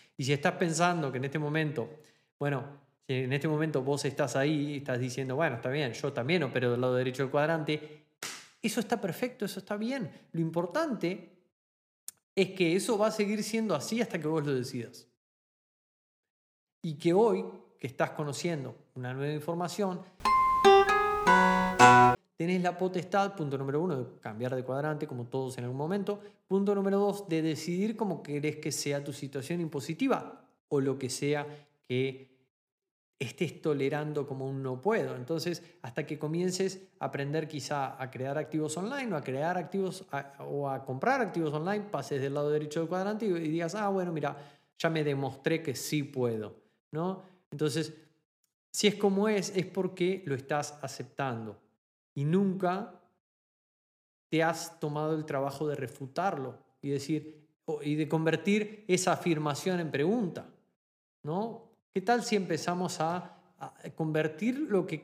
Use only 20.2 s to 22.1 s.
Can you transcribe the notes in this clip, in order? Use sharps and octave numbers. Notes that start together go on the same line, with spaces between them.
C6
G4
G#4
F#3 B4
B2 F#4 B4